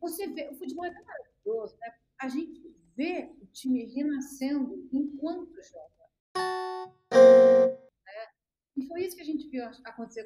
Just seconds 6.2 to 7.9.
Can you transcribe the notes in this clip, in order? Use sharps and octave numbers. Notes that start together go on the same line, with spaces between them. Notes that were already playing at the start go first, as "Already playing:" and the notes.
F#4 A5
B1 A#3 C4 C5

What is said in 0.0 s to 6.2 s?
Você vê, o futebol é tão maravilhoso, né? A gente vê o time renascendo enquanto joga.